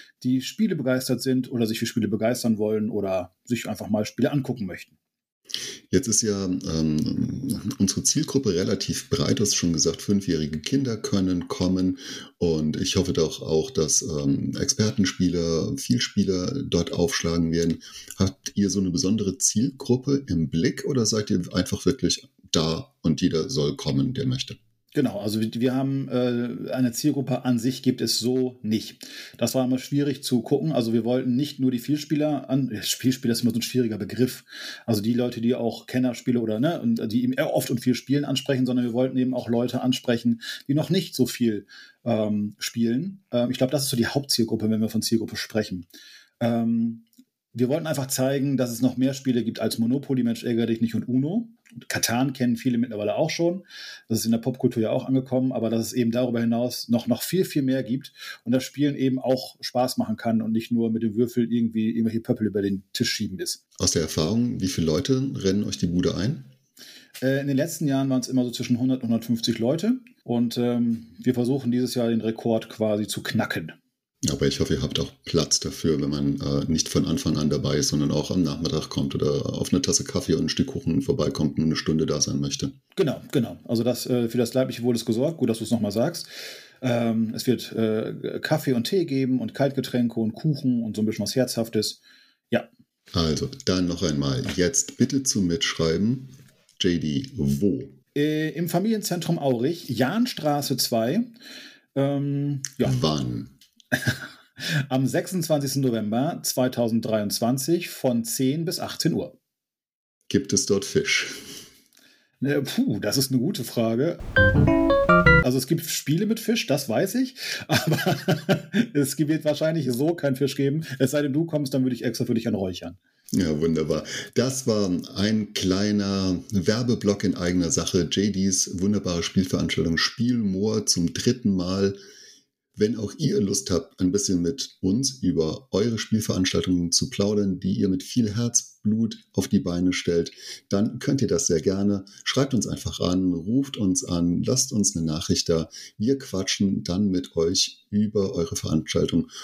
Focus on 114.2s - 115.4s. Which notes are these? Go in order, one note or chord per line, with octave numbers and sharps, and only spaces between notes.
G1 E2 G2 C5 G6
F2 B2 D3 G#3
C#4 E4
C#5
F3 D#5 D6 F6
C2 C#3 E3 B4 F6 B6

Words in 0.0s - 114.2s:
die Spiele begeistert sind oder sich für Spiele begeistern wollen oder sich einfach mal Spiele angucken möchten. Jetzt ist ja ähm, unsere Zielgruppe relativ breit, du hast schon gesagt, fünfjährige Kinder können kommen und ich hoffe doch auch, dass ähm, Expertenspieler, Vielspieler dort aufschlagen werden. Habt ihr so eine besondere Zielgruppe im Blick oder seid ihr einfach wirklich da und jeder soll kommen, der möchte? Genau, also wir haben äh, eine Zielgruppe an sich gibt es so nicht. Das war immer schwierig zu gucken. Also wir wollten nicht nur die Vielspieler an, Spielspieler ist immer so ein schwieriger Begriff. Also die Leute, die auch Kennerspiele oder ne, und die eben oft und viel spielen ansprechen, sondern wir wollten eben auch Leute ansprechen, die noch nicht so viel ähm, spielen. Ähm, ich glaube, das ist so die Hauptzielgruppe, wenn wir von Zielgruppe sprechen. Ähm, wir wollten einfach zeigen, dass es noch mehr Spiele gibt als Monopoly, Mensch, ärger dich nicht und Uno. Katan kennen viele mittlerweile auch schon. Das ist in der Popkultur ja auch angekommen, aber dass es eben darüber hinaus noch, noch viel, viel mehr gibt und das Spielen eben auch Spaß machen kann und nicht nur mit dem Würfel irgendwie irgendwelche Pöppel über den Tisch schieben ist. Aus der Erfahrung, wie viele Leute rennen euch die Bude ein? Äh, in den letzten Jahren waren es immer so zwischen 100 und 150 Leute und ähm, wir versuchen dieses Jahr den Rekord quasi zu knacken. Aber ich hoffe, ihr habt auch Platz dafür, wenn man äh, nicht von Anfang an dabei ist, sondern auch am Nachmittag kommt oder auf eine Tasse Kaffee und ein Stück Kuchen vorbeikommt und eine Stunde da sein möchte. Genau, genau. Also das äh, für das leibliche Wohl ist gesorgt. Gut, dass du es nochmal sagst. Ähm, es wird äh, Kaffee und Tee geben und Kaltgetränke und Kuchen und so ein bisschen was Herzhaftes. Ja. Also, dann noch einmal. Jetzt bitte zum Mitschreiben. JD, wo? Äh, Im Familienzentrum Aurich, Jahnstraße 2. Ähm, ja. Wann? Am 26. November 2023 von 10 bis 18 Uhr. Gibt es dort Fisch? Ne, puh, das ist eine gute Frage.